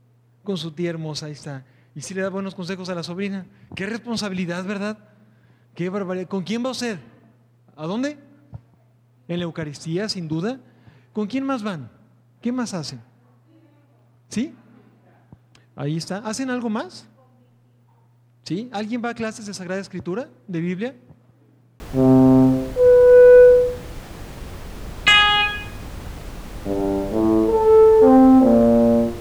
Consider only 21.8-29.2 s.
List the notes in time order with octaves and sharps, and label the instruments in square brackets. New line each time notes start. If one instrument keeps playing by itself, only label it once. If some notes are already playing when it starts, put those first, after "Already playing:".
[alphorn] C3
B4
[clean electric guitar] G#4
[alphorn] G2
A2
A4
C4
A#2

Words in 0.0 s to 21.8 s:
Con su tía hermosa, ahí está. Y si le da buenos consejos a la sobrina. Qué responsabilidad, ¿verdad? Qué barbaridad. ¿Con quién va usted? ¿A dónde? En la Eucaristía, sin duda. ¿Con quién más van? ¿Qué más hacen? ¿Sí? Ahí está. ¿Hacen algo más? ¿Sí? ¿Alguien va a clases de Sagrada Escritura, de Biblia?